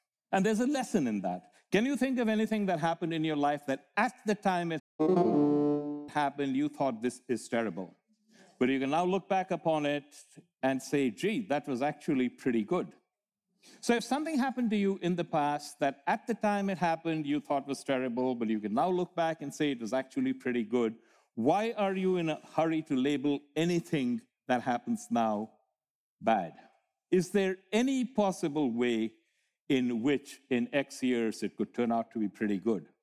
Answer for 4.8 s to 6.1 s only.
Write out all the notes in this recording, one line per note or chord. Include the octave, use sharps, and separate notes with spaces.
D#3
F#3
F3
A2
D3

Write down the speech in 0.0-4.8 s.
And there's a lesson in that. Can you think of anything that happened in your life that at the time it